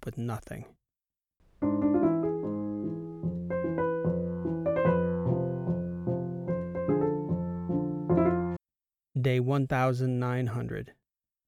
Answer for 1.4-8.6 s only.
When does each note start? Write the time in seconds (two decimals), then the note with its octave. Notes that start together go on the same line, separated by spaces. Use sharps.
1.62 G#2 D4
1.82 D4
1.94 F4
2.02 E3 E4
2.23 G#4
2.43 G#2
2.83 E3
3.23 F2
3.50 C5
3.64 E3
3.78 B4
4.05 F2
4.45 E3
4.66 D5
4.76 C5
4.85 F2 B4
5.26 C3 F3
5.67 F2
6.07 C3 F3
6.47 F2 C5
6.75 C5
6.88 D3 F3 G#4
7.01 A4
7.29 F2
7.69 D3 F3
8.09 F2 F4
8.17 E4
8.25 F4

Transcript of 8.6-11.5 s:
Day 1900.